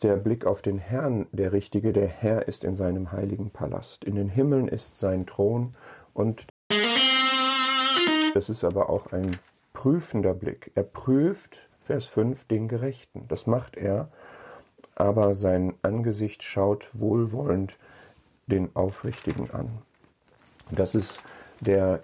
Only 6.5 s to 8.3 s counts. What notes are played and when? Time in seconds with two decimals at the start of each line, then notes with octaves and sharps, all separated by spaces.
6.71 G#3
6.83 A#3
6.96 C4
7.96 F4
8.08 D#4